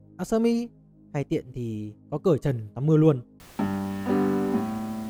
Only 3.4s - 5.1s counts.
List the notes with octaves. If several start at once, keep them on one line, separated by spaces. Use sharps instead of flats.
G2
D3 G3 B3
A2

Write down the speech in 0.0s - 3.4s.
áo sơ mi hay tiện thì có cởi trần tắm mưa luôn,